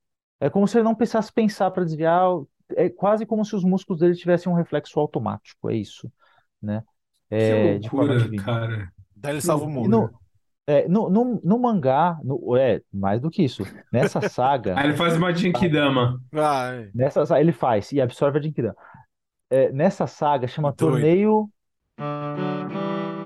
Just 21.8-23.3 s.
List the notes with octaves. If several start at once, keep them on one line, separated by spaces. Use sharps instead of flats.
D3
D3 F#3
E3 G3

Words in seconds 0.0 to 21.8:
É como se ele não precisasse pensar para desviar, é quase como se os músculos dele tivessem um reflexo automático, é isso, né? Que É, de forma loucura, cara. Daí ele Que salva o mundo. no, é, no, no, no mangá, no, é, mais do que isso, nessa saga, Aí ele faz uma Genkidama. Vai. nessa, sa- ele faz e absorve a Genkidama. É, nessa saga chama Que doido. Torneio,